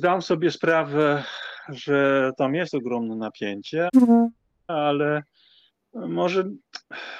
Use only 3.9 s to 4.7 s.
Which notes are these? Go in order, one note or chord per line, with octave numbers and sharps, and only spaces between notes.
C4
B3
A#3